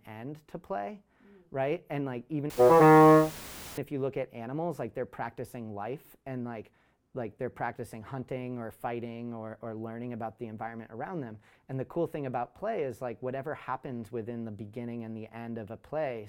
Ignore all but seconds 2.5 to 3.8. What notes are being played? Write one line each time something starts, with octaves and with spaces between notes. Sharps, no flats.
B2
E3
D#3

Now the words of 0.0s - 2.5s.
end to play, mm. right? And like even